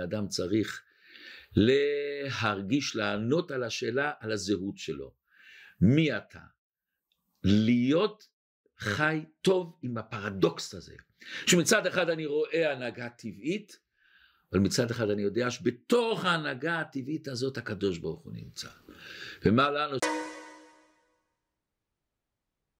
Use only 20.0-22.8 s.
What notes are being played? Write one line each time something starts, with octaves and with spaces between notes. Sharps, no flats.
D#4 B4 C#5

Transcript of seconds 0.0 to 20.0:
אדם צריך להרגיש, לענות על השאלה, על הזהות שלו. מי אתה? להיות חי טוב עם הפרדוקס הזה. שמצד אחד אני רואה הנהגה טבעית, אבל מצד אחד אני יודע שבתוך ההנהגה הטבעית הזאת הקדוש ברוך הוא נמצא. ומה לנו